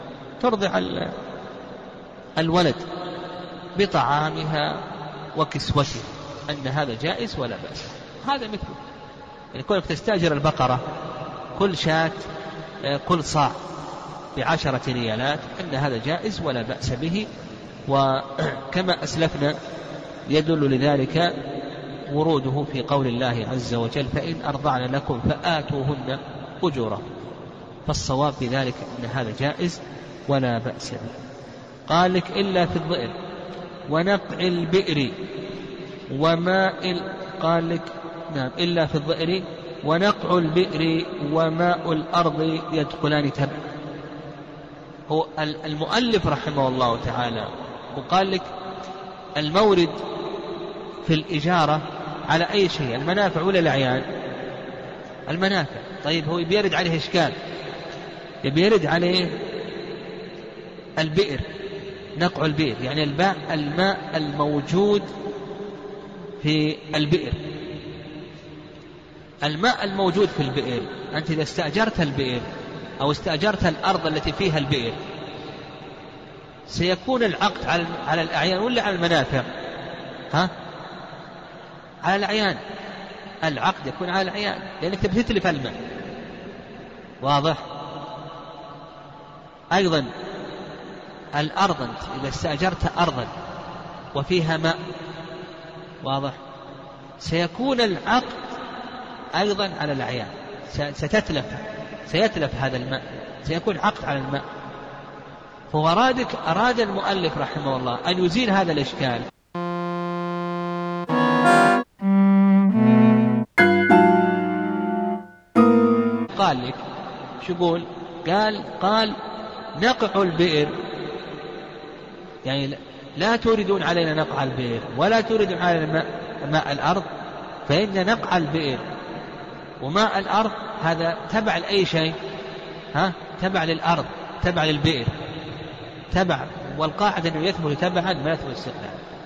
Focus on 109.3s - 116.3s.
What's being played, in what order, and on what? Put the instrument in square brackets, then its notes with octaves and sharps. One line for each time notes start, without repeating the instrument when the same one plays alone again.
[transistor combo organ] F3
[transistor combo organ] D#3 E3 C#4 [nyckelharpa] B3 C#5
[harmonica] G3 F4 F5
[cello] G3
B2 A3
[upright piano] G2 F4 F#6 G#6 C7
G#2 F#3 F4 F5 A5
A2 A#3 B3 A#4 D#6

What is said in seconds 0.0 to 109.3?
ترضع الولد بطعامها وكسوته أن هذا جائز ولا بأس؟ هذا مثله يعني كونك تستأجر البقرة كل شاة آه، كل صاع بعشرة ريالات أن هذا جائز ولا بأس به؟ وكما أسلفنا يدل لذلك وروده في قول الله عز وجل فإن أرضعن لكم فآتوهن أجورا فالصواب في ذلك أن هذا جائز ولا بأس به. قال لك إلا في الظئر ونقع البئر وماء قال لك نعم إلا في الظئر. ونقع البئر وماء الأرض يدخلان تبع. هو المؤلف رحمه الله تعالى وقال لك المورد في الإجارة على أي شيء؟ المنافع ولا الأعيان؟ المنافع. طيب هو بيرد عليه إشكال بيرد عليه البئر. نقع البئر يعني الماء الماء الموجود في البئر الماء الموجود في البئر أنت إذا استأجرت البئر أو استأجرت الأرض التي فيها البئر سيكون العقد على الأعيان ولا على المنافع؟ ها؟ على الأعيان العقد يكون على الأعيان لأنك تبي تتلف الماء واضح؟ أيضا الأرض أنت إذا استأجرت أرضا وفيها ماء واضح؟ سيكون العقد أيضا على الأعيان. ستتلف سيتلف هذا الماء سيكون عقد على الماء. فهو أرادك أراد المؤلف رحمه الله أن يزيل هذا الإشكال.